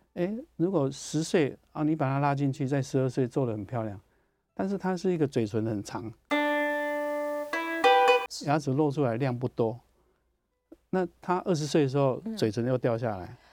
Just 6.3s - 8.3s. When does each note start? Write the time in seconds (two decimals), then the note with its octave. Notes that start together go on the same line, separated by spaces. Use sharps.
6.31 D4
7.53 E4
7.84 G4 B4
8.08 B4